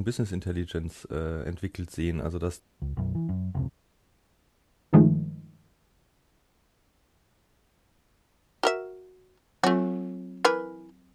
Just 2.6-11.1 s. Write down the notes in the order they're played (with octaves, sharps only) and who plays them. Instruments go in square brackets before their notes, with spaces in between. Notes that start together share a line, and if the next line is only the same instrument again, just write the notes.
[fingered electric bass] C#2
B1 F#2
E3
F#2
F1 C#2 C3
[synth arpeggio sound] G2 D#3 F3 G#3 A3
[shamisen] F#4 A#4 E5
[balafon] F#3 C4 F4 [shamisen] A3 F#4
[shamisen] E3 A#4 B4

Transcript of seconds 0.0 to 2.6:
Business Intelligence äh, entwickelt sehen. Also dass